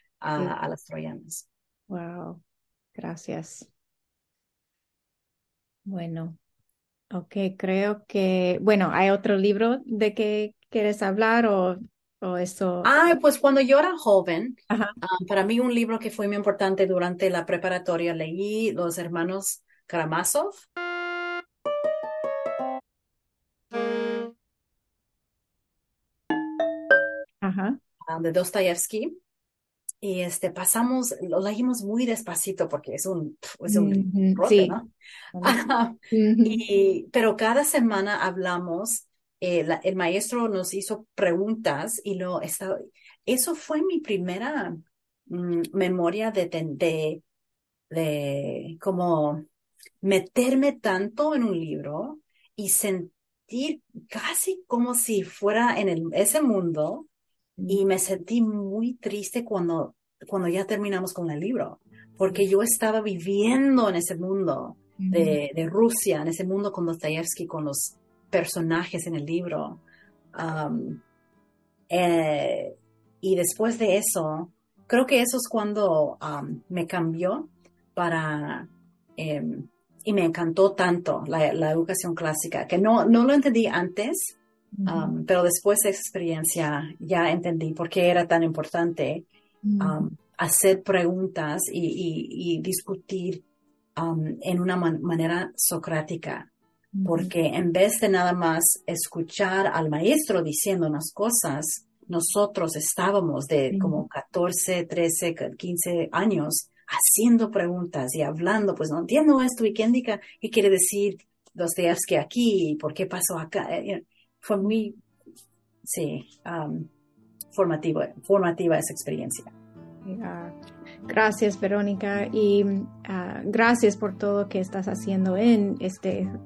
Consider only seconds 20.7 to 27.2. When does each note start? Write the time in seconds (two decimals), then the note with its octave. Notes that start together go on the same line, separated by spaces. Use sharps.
20.77 F4
21.65 D5
21.84 D#5
22.03 A5
22.24 C#5
22.46 E5
22.59 C4
23.74 G#3 A#3
26.30 D#4
26.60 E5
26.91 C#5